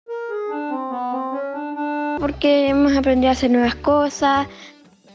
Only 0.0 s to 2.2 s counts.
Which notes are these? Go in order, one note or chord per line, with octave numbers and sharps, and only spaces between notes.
A#4
G#4
D4
C4
B3
C4
C#4
D4
D4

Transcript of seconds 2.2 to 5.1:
porque hemos aprendido a hacer nuevas cosas.